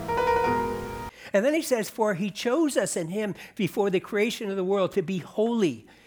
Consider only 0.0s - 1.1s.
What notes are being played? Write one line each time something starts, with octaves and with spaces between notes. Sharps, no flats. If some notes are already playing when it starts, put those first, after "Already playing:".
Already playing: G#2 E3 A#3 E4
A#4
B4
A#4
B4
B2 G#3 B3 A#4